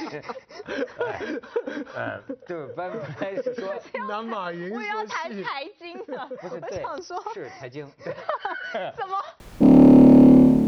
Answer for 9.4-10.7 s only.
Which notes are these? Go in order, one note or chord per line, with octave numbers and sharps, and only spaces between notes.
D1